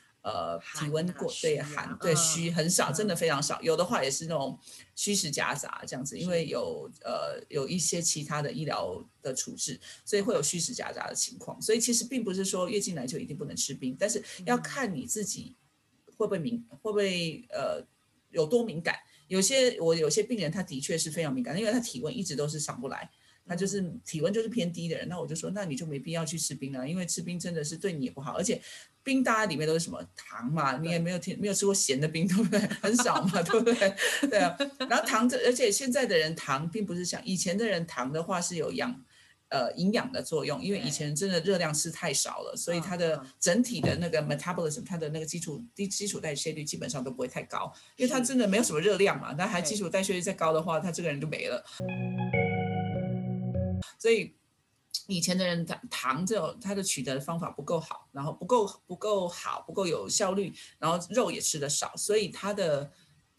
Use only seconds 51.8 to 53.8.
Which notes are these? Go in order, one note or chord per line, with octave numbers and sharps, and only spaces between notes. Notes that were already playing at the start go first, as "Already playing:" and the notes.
Already playing: B2 F#3
G#5
G#5
G#2 D#3 F#3 F#5
B2 F#3
F#2 F#3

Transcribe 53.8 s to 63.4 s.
所以，以前的人糖糖这种它的取得的方法不够好，然后不够不够好，不够有效率，然后肉也吃的少，所以它的